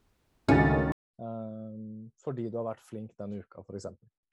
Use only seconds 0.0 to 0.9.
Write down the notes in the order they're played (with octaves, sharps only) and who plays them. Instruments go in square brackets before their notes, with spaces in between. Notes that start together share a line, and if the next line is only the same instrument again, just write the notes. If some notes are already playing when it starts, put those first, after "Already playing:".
[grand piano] C#2 A3 F#4 [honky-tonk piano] D#3 A6 [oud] C#4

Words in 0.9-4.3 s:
eh, fordi du har vært flink den uka, f.eks.